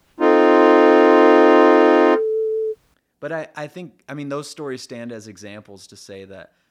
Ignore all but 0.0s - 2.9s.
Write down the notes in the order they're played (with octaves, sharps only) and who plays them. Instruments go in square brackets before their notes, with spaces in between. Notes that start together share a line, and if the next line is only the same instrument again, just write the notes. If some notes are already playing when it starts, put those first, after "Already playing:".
[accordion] C4 D#4 F4 [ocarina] A4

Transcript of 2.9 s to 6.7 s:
but I, I think I mean those stories stand as examples to say that